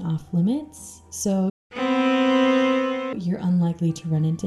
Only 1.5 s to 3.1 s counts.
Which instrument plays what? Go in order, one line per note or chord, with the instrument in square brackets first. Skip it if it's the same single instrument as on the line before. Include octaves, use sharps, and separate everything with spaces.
[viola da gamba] B3 C4